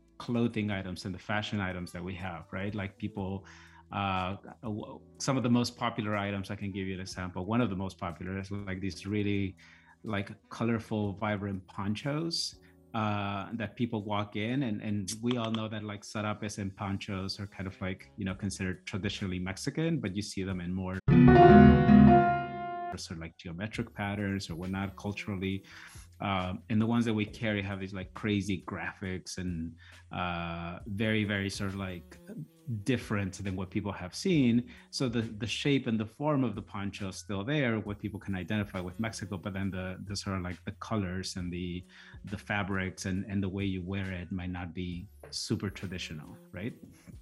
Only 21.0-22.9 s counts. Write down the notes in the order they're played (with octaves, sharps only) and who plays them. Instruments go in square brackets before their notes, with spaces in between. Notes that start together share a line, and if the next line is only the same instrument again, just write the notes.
[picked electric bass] C#3 F3 B3
[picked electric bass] D#2 [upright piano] F#4
[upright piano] F4
F#4
[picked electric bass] C#3 G#3 B3
D#2
C#3 G#3 B3
[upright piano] F4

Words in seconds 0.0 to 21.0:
clothing items and the fashion items that we have, right? Like people. Uh, some of the most popular items, I can give you an example. One of the most popular is like these really like colorful, vibrant ponchos uh, that people walk in, and and we all know that like sarapes and ponchos are kind of like you know considered traditionally Mexican, but you see them in more